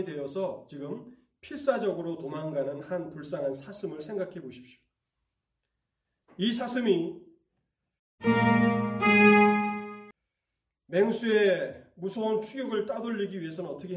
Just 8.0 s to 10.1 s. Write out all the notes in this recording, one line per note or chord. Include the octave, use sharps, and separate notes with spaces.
A#2 G#3 A#3 A#4
G#3 G#4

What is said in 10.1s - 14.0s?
맹수의 무서운 추격을 따돌리기 위해서는 어떻게